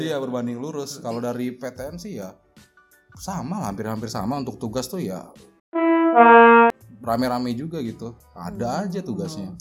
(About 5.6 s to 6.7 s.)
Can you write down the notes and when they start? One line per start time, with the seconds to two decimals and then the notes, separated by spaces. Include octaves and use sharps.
5.75 E4
6.15 A#3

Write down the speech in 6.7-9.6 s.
rame-rame juga gitu. Ada aja tugasnya.